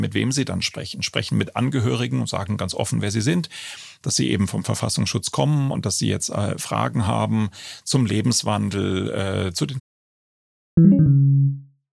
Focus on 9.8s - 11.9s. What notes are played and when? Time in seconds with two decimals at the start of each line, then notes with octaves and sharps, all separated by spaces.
10.77 E3
10.84 G3
10.92 C#4
10.99 D#3
11.06 C#3